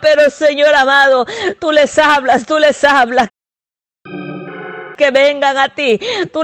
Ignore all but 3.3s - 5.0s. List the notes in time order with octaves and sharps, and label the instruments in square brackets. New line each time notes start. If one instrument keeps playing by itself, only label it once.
[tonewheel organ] D3 F3 F#3 G5 D#6
F#4 G#4 A4 C5 F#5